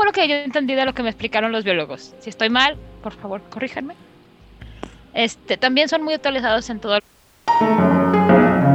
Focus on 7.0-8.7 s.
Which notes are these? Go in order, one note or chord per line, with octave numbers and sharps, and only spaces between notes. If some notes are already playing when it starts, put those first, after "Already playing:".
A#5
A3
F#2
F#2
G#4
B1
F2
C#3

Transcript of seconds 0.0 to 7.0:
lo que yo entendí de lo que me explicaron los biólogos. Si estoy mal, por favor, corríjanme. Este, también son muy utilizados en todos